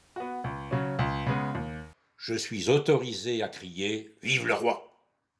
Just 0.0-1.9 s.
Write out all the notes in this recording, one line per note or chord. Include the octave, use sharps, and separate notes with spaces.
B3 F#4
C#2
C#3 F#3 C#4
C#2
C#3 G#3 B3
D#2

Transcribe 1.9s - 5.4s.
je suis autorisé à crier Vive le roi